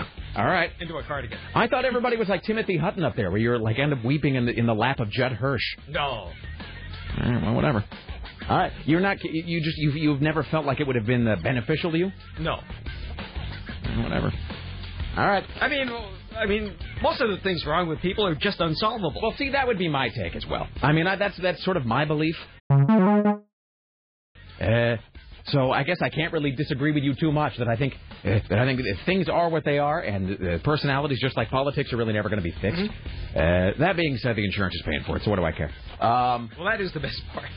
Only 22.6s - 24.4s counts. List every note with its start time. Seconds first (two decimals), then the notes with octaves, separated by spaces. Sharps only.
22.70 C#3
22.89 A3
22.99 F#3
23.07 G#3
23.25 G#3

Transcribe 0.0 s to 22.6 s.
All right. Into a cardigan. I thought everybody was like Timothy Hutton up there, where you're like end up weeping in the in the lap of Judd Hirsch. No. All right, well, whatever. All right, you're not. You you just you've, you've never felt like it would have been uh, beneficial to you. No. Whatever. All right. I mean, I mean, most of the things wrong with people are just unsolvable. Well, see, that would be my take as well. I mean, I, that's that's sort of my belief.